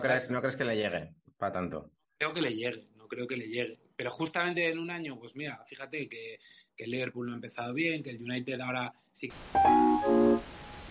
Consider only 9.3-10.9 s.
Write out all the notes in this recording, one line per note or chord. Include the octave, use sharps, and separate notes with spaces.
G5
B3 D#4 F#4 G#5
A#3 D4 F4 G#4 C#5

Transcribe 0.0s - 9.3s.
crees, no crees que le llegue para tanto. Creo que le llegue, no creo que le llegue. Pero justamente en un año, pues mira, fíjate que, que el Liverpool no ha empezado bien, que el United ahora sí